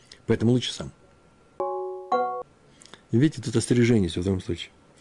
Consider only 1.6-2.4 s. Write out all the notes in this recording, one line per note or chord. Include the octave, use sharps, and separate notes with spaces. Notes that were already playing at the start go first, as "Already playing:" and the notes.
Already playing: F#4 C#5 G#5 C#6
B4 F#5 C#6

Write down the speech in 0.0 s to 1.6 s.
Поэтому лучше сам.